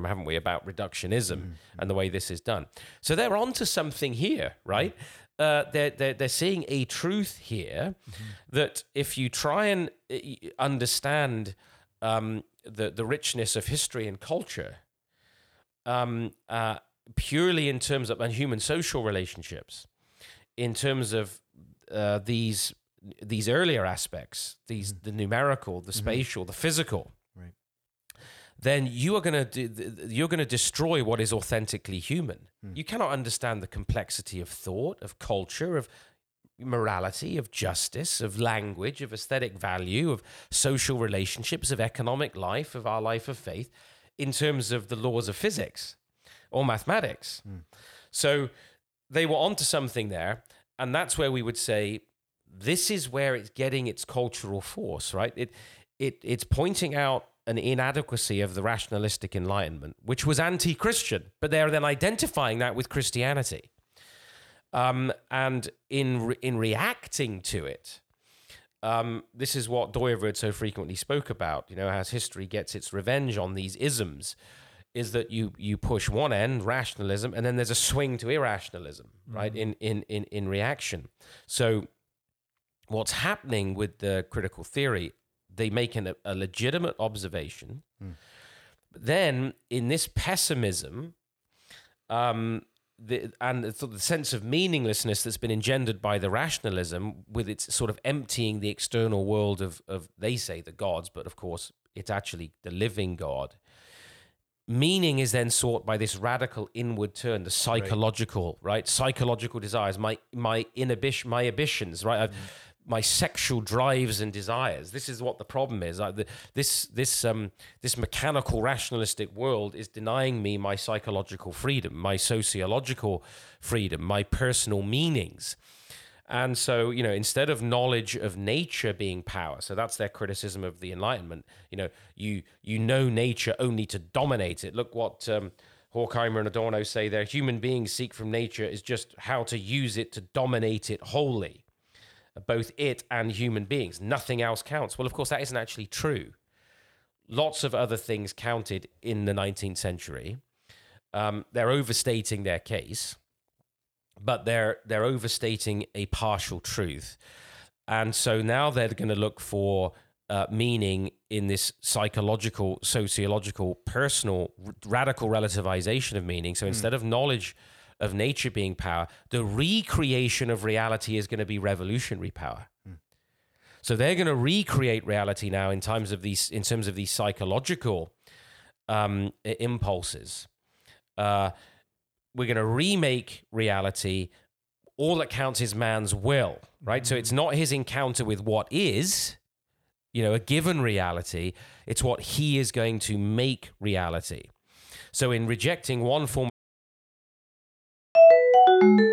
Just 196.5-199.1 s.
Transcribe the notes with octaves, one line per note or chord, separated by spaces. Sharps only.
E5
B4
F#5
F#4
G#3
A4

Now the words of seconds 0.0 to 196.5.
haven't we, about reductionism and the way this is done. So they're onto something here, right? Uh, they're, they're, they're seeing a truth here that if you try and uh, understand um, the, the richness of history and culture um, uh, purely in terms of human social relationships, in terms of uh, these these earlier aspects, these the numerical, the spatial, the physical. Then you are going to you're going to destroy what is authentically human. Hmm. You cannot understand the complexity of thought, of culture, of morality, of justice, of language, of aesthetic value, of social relationships, of economic life, of our life of faith, in terms of the laws of physics or mathematics. Hmm. So they were onto something there, and that's where we would say this is where it's getting its cultural force, right? It it it's pointing out an inadequacy of the rationalistic enlightenment, which was anti-Christian, but they're then identifying that with Christianity. Um, and in re- in reacting to it, um, this is what Dooyeweerd so frequently spoke about. You know, as history gets its revenge on these isms, is that you you push one end rationalism, and then there's a swing to irrationalism, right? In in in in reaction. So, what's happening with the critical theory? They make an, a legitimate observation. But then, in this pessimism, um, the, and the, the sense of meaninglessness that's been engendered by the rationalism, with its sort of emptying the external world of, of they say the gods, but of course it's actually the living God. Meaning is then sought by this radical inward turn, the psychological, right? Psychological desires, my my inhibition, my ambitions, right? I've, my sexual drives and desires. This is what the problem is. The, this this um this mechanical rationalistic world is denying me my psychological freedom, my sociological freedom, my personal meanings. And so, you know, instead of knowledge of nature being power, so that's their criticism of the Enlightenment. You know, you you know nature only to dominate it. Look what um, Horkheimer and Adorno say there. Human beings seek from nature is just how to use it to dominate it wholly both it and human beings. Nothing else counts. Well, of course, that isn't actually true. Lots of other things counted in the 19th century. Um, they're overstating their case, but they're they're overstating a partial truth, and so now they're going to look for uh, meaning in this psychological, sociological, personal, r- radical relativization of meaning. So instead of knowledge of nature being power, the recreation of reality is going to be revolutionary power. So they're going to recreate reality now in terms of these in terms of these psychological um, impulses. Uh, we're going to remake reality. All that counts is man's will, right? So it's not his encounter with what is, you know, a given reality. It's what he is going to make reality. So in rejecting one form